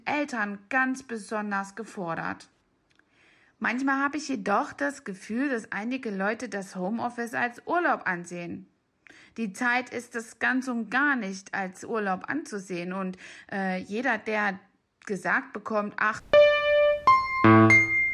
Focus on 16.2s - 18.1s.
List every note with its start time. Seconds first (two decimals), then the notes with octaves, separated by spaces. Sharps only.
16.33 D5
17.07 C6
17.44 A2
17.70 C7